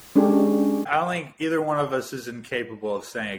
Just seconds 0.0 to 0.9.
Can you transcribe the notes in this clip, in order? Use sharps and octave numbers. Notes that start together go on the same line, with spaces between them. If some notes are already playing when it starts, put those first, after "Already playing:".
G#3 C#4 D4 G4 A4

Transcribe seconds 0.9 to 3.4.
I don't think either one of us is incapable of saying